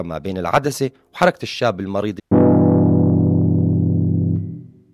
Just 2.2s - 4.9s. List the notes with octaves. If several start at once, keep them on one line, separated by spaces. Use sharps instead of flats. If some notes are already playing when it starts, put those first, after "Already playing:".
G2 B2 E3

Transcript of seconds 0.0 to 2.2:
ما بين العدسة وحركة الشاب المريض